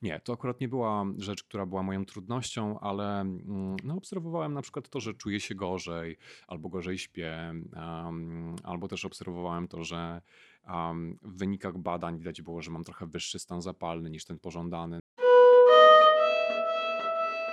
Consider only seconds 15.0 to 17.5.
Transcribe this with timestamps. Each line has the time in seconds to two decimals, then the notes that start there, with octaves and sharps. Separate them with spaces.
15.20 B4
15.68 D#5
16.17 E5
16.67 E5
17.16 E5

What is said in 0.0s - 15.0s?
Nie, to akurat nie była rzecz, która była moją trudnością, ale mm, no, obserwowałem na przykład to, że czuję się gorzej, albo gorzej śpię, um, albo też obserwowałem to, że um, w wynikach badań widać było, że mam trochę wyższy stan zapalny niż ten pożądany.